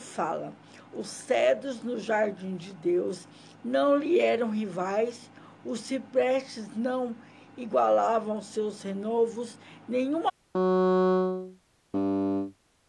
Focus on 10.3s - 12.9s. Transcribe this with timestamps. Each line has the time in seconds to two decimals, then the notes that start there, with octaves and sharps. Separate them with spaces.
10.55 F#3
11.94 G2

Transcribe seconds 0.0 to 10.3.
fala: Os cedros no jardim de Deus não lhe eram rivais, os ciprestes não igualavam seus renovos, nenhuma